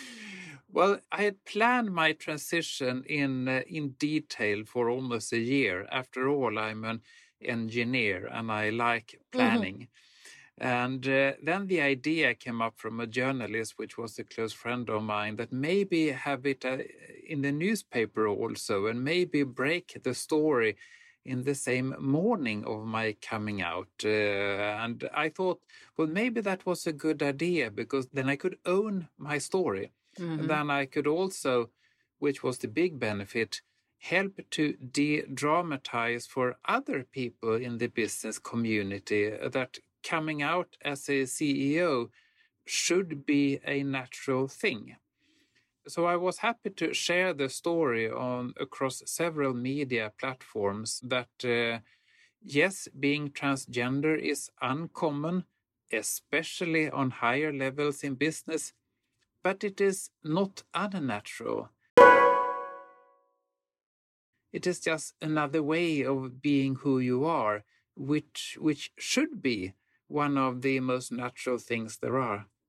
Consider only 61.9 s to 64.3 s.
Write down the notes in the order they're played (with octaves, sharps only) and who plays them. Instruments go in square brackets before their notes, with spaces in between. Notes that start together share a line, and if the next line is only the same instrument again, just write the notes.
[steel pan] B4 C#5